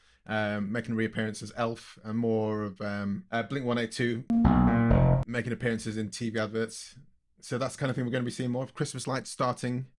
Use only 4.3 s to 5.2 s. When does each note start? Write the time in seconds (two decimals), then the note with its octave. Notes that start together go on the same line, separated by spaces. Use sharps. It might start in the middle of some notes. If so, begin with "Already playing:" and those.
Already playing: A#3
4.44 B1
4.67 A#2
4.90 F1